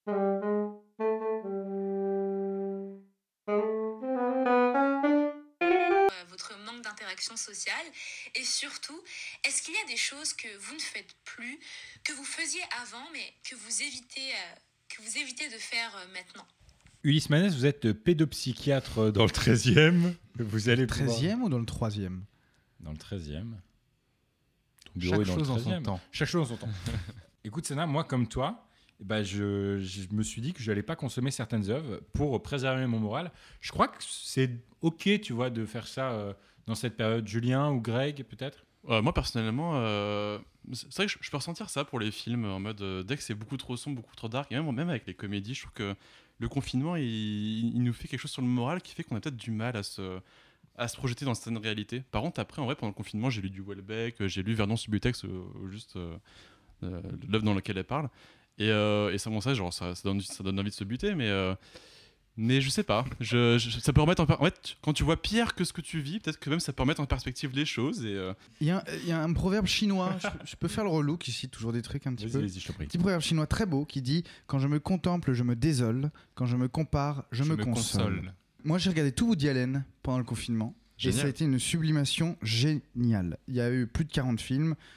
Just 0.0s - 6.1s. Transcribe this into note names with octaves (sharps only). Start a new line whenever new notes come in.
G#3
G3
G#3
A3
A3
G3
G3
G#3
A3
C4
B3
C4
B3
C#4
D4
F4
F#4
F4
G4